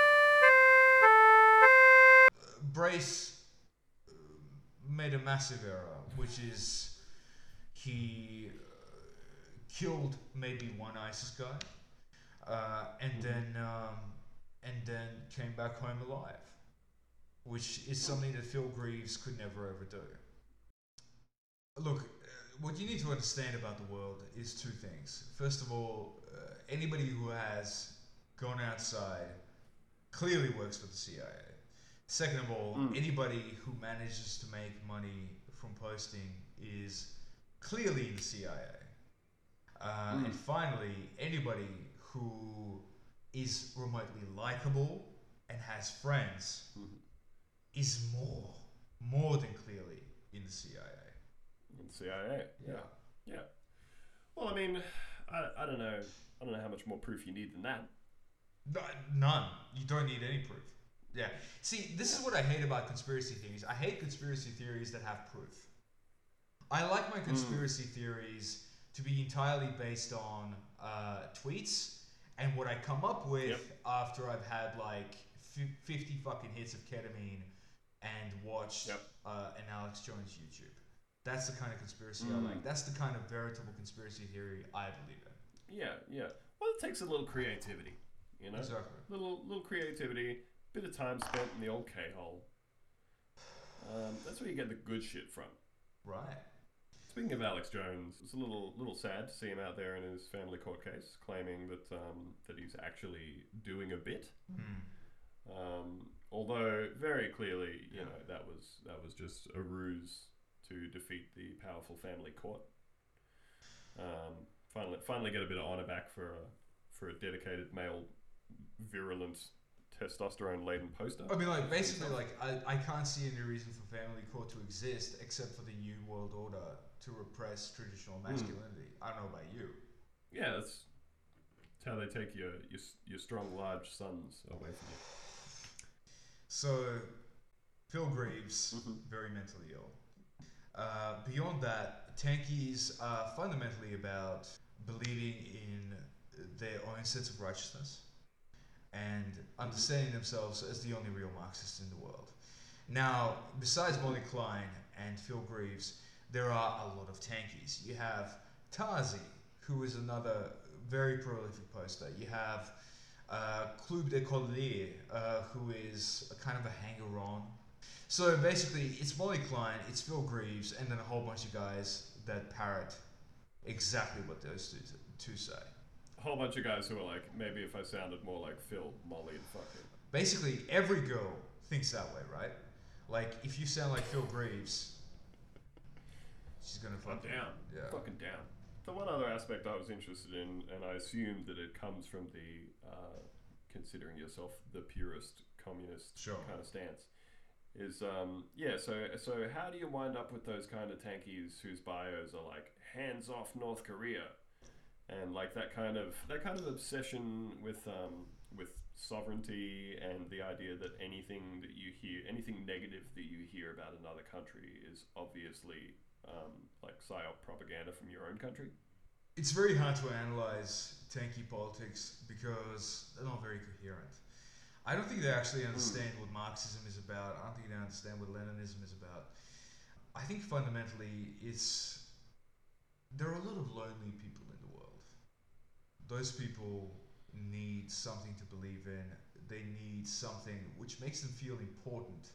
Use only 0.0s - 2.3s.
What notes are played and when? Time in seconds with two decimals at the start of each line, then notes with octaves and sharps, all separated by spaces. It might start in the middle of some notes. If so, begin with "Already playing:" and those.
Already playing: D5
0.42 C5
1.02 A4
1.62 C5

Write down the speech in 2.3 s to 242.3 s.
Brace uh, made a massive error, which is he uh, killed maybe one ISIS guy, uh, and then um, and then came back home alive, which is something that Phil Greaves could never ever do. Look, uh, what you need to understand about the world is two things. First of all, uh, anybody who has gone outside clearly works for the CIA. Second of all, mm. anybody who manages to make money from posting is clearly in the CIA. Uh, mm. And finally, anybody who is remotely likable and has friends mm-hmm. is more, more than clearly in the CIA. In the CIA. Yeah. Yeah. Well, I mean, I, I don't know. I don't know how much more proof you need than that. No, none. You don't need any proof. Yeah. See, this is what I hate about conspiracy theories. I hate conspiracy theories that have proof. I like my conspiracy theories to be entirely based on uh, tweets and what I come up with Yep. after I've had like f- 50 fucking hits of ketamine and watched Yep. uh, an Alex Jones YouTube. That's the kind of conspiracy I like. That's the kind of veritable conspiracy theory I believe in. Yeah, yeah. Well, it takes a little creativity, you know. Exactly. Little little creativity, bit of time spent in the old K hole. Um, that's where you get the good shit from. Right. Speaking of Alex Jones, it's a little little sad to see him out there in his family court case, claiming that um, that he's actually doing a bit. Um, although very clearly, you know, that was that was just a ruse to defeat the powerful family court. Um, finally, finally get a bit of honor back for a for a dedicated male, virulent testosterone laden poster. I mean, like basically, like I, I can't see any reason for family court to exist except for the new world order to repress traditional masculinity. I don't know about you. Yeah, that's, that's how they take your, your your strong, large sons away from you. So, Phil Greaves, very mentally ill. Uh, beyond that, tankies are fundamentally about believing in their own sense of righteousness and understanding themselves as the only real Marxists in the world. Now, besides Molly Klein and Phil Greaves, there are a lot of tankies. You have Tazi, who is another very prolific poster. You have uh, Club de Collier, uh, who is a kind of a hanger-on. So basically, it's Molly Klein, it's Phil Greaves, and then a whole bunch of guys that parrot exactly what those two, two say. Whole bunch of guys who are like, maybe if I sounded more like Phil, Molly, and fucking. Basically, every girl thinks that way, right? Like, if you sound like Phil Greaves, she's gonna I'm down. Yeah. Fucking down. The one other aspect I was interested in, and I assume that it comes from the uh, considering yourself the purest communist Sure. kind of stance, is um, yeah. So so how do you wind up with those kind of tankies whose bios are like hands off North Korea, and like that kind of that kind of obsession with um, with sovereignty and the idea that anything that you hear, anything negative that you hear about another country is obviously um, like psyop propaganda from your own country. It's very hard to analyze tanky politics because they're not very coherent. I don't think they actually understand what Marxism is about. I don't think they understand what Leninism is about. I think fundamentally it's there are a lot of lonely people in the world. Those people need something to believe in. They need something which makes them feel important.